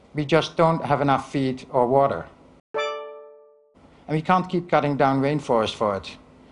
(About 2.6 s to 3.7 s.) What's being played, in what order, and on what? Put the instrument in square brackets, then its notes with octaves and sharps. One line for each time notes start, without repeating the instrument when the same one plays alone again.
[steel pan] A4 D5 D6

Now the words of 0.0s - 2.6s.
We just don't have enough feed or water.